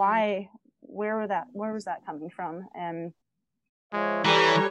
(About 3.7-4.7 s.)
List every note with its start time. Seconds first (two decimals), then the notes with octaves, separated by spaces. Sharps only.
3.93 F3 G#3 C#5 E5
4.25 E3 G3 A4 B4 C#5 G#5 A#5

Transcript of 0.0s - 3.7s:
why, where that, where was that coming from? And,